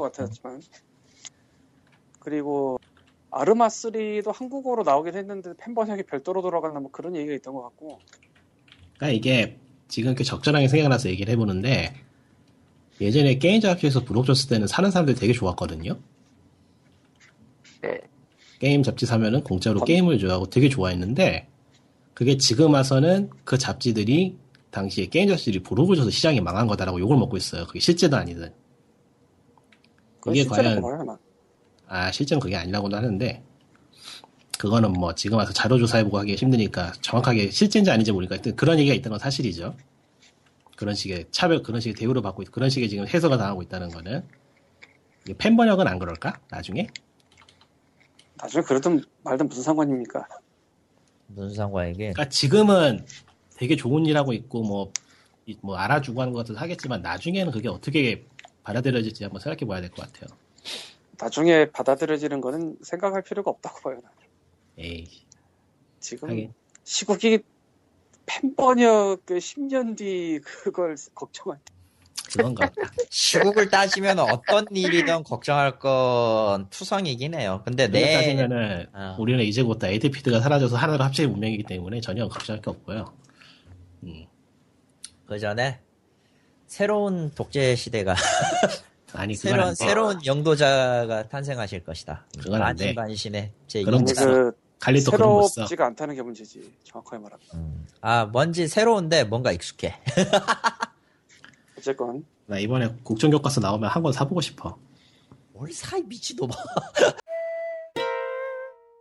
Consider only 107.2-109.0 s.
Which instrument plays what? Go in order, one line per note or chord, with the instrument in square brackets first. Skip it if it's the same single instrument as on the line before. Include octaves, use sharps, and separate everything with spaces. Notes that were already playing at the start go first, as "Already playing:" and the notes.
[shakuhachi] E5
[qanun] A#4 E5 B5 [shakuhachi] C5